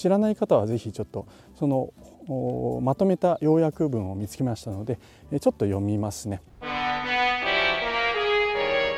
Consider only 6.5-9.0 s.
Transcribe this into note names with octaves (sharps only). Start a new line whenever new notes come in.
D3 B3
B3
F3 F#3 C#4 E4 G4 D5
A#3
G#4
E2 D#3 G3 A#4 C#5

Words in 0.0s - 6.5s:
知らない方は是非ちょっとそのまとめた要約文を見つけましたのでちょっと読みますね。